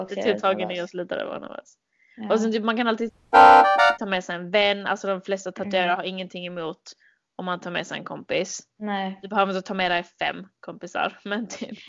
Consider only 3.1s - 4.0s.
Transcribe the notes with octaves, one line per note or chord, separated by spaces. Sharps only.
C4 D4 A#4 B4 F5 G5
D5 G5
D5 F5 F#5 A#5 D6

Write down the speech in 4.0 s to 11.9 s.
ta med sig en vän, alltså de flesta tatuerare Mm. har ingenting emot om man tar med sig en kompis. Nej. Du behöver inte ta med dig fem kompisar men typ